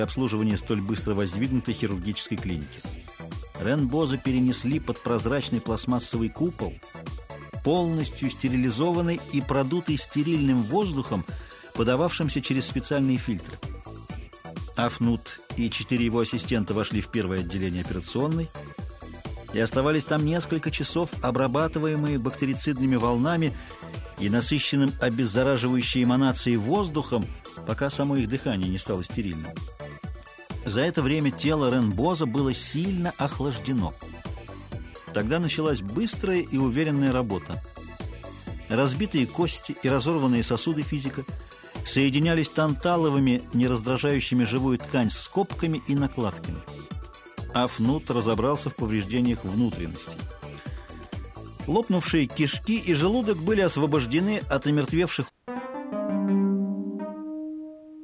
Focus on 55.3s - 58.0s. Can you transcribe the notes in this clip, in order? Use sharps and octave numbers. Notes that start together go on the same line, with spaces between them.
B3
C4
D4
G#3
G3
G3
D#4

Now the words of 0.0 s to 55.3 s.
обслуживания столь быстро воздвигнутой хирургической клиники. Ренбоза перенесли под прозрачный пластмассовый купол, полностью стерилизованный и продутый стерильным воздухом, подававшимся через специальные фильтры. Афнут и четыре его ассистента вошли в первое отделение операционной и оставались там несколько часов, обрабатываемые бактерицидными волнами и насыщенным обеззараживающей эманацией воздухом, пока само их дыхание не стало стерильным. За это время тело Ренбоза было сильно охлаждено. Тогда началась быстрая и уверенная работа. Разбитые кости и разорванные сосуды физика соединялись танталовыми, не раздражающими живую ткань скобками и накладками. Афнут разобрался в повреждениях внутренностей. Лопнувшие кишки и желудок были освобождены от омертвевших